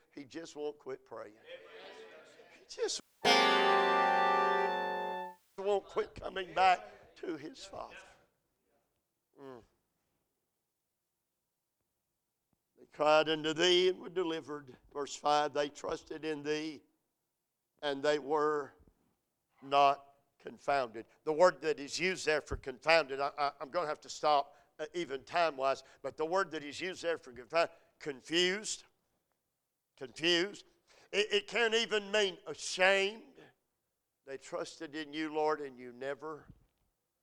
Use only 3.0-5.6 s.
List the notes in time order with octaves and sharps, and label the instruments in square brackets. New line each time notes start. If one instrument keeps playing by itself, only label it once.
[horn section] F#3 A5 [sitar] G#3 A#3 C4 [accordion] G4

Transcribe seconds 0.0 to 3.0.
He just won't quit praying. He just